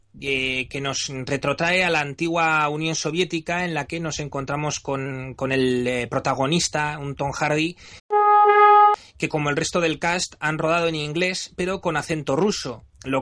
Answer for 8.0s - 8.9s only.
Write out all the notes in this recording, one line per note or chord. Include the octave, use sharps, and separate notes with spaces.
G#4
G#4